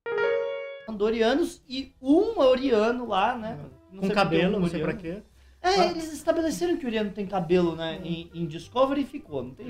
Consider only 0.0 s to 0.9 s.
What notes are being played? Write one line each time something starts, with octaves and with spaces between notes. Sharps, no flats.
A#4
G#4
A#4
C#5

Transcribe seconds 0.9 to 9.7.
andorianos e um oriano lá, né? Não com cabelo, não sei pra quê. É, Ah. eles estabeleceram que o Uriano tem cabelo, né? Em, em Discovery e ficou, não tem